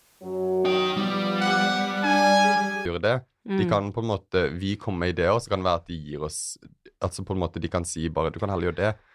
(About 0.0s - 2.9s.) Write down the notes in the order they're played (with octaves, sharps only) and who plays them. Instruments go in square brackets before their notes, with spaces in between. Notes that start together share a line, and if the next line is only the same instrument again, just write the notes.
[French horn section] F#2 F#3
[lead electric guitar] D#4 G5
[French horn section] F3 B3 [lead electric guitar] G3
[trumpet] F#5
[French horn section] D4 [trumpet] G#5
[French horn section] G4 G#4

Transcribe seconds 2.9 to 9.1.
gjøre det. De Mm. kan på en måte, Vi kommer med ideer, så kan det være at de gir oss altså på en måte De kan si bare Du kan heller gjøre det.